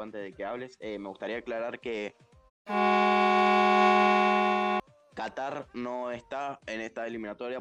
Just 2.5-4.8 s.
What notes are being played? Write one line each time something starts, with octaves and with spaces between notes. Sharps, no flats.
G#3 F#4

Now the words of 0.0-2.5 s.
antes de que hables. Eh, me gustaría aclarar que